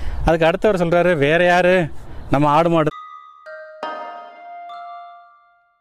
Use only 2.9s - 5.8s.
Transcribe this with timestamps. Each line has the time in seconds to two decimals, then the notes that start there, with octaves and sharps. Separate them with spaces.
2.91 D6 D#6 B6
3.46 D#5 F6 G6
3.83 D#4 F5 A6
4.69 D6 E6 F6